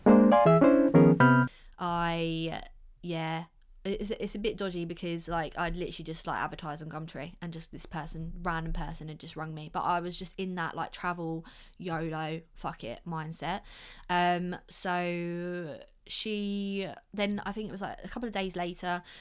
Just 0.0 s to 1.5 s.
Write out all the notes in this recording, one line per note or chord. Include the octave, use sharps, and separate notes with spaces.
G#3 A#3 D4 C5
D5 F5 G#5 C6
E3 G#4 E5 E6
C#4 D4 E4 C5
D#3 F3 B3 C#4 G#4 A#4
C3 B3 B5 F6 G6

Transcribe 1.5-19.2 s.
I yeah, it's, it's a bit dodgy because like I'd literally just like advertise on Gumtree and just this person, random person, had just rung me. But I was just in that like travel YOLO fuck it mindset. Um, so she then I think it was like a couple of days later,